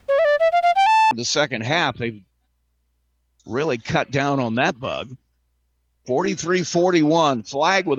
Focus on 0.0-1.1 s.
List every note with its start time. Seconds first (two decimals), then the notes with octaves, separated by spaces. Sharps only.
0.08 C#5
0.19 E5
0.25 D5
0.40 E5
0.52 F5
0.63 F5
0.76 G5
0.86 A5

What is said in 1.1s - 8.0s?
of the second half. They've really cut down on that bug. 43 41, Flagg with